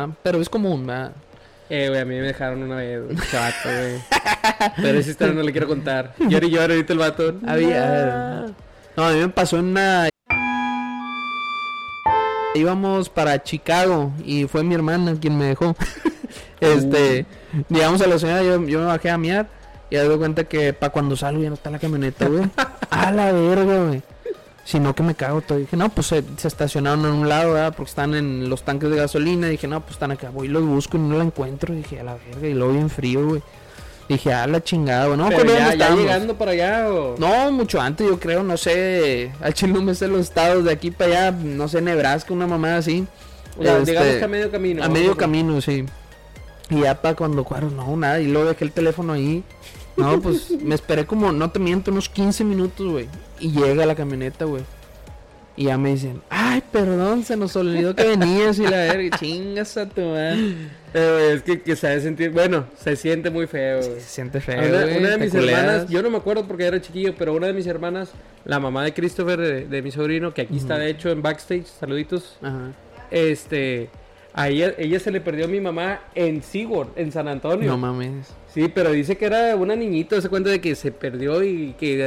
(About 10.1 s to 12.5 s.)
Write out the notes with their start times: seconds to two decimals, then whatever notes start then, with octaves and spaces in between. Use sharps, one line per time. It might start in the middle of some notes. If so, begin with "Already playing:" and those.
10.30 B3 G#5 D7
11.03 D6
12.06 A4 C5 A5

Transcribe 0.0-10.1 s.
¿ah? Pero es común, ¿verdad? Eh, güey, a mí me dejaron una vez, un chato, güey. Pero esa historia no le quiero contar. Llora y llora ahorita el vato. Había- No, a mí me pasó en una.